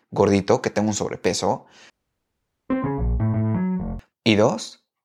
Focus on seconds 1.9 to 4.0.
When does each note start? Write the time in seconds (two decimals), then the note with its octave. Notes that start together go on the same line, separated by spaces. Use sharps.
2.70 C4
2.84 C#3
2.98 A#1
3.20 A2
3.34 A2
3.54 F#3
3.80 F1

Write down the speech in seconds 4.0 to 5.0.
Y dos,